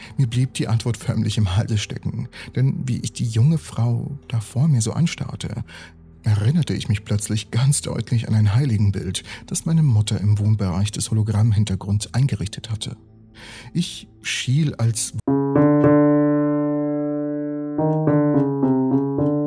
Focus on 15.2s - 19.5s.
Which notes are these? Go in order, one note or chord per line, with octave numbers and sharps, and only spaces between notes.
C#3
D3
D3
D#3
D3
C#3
C3
C#3
D3